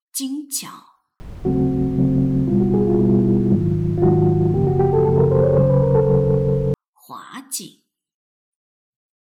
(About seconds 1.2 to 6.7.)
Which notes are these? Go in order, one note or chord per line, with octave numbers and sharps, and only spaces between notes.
D#2 C#3 F#3 A3 C4 F#4
D#2 C#3 F#3 A3 C4
B2 G3 B3 E4 F4
F#4
G#4
F4
B2 G3 B3 E4
G#2 D#3 F#3
F4
G#2 D#3 F#3 F#4
F#2 C#3 F3 A#3 G4
F#4
G4
A4
F#2 C#3 F3 A#3 A4
A#4
C5
C#5
D#2 C#3 F#3 C5
B4
A#4
A4
D#2 C#3 F#3